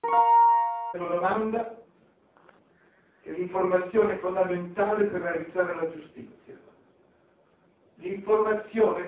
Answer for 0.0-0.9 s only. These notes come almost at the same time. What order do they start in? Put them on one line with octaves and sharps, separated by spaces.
A#4 C#6 F5 A#5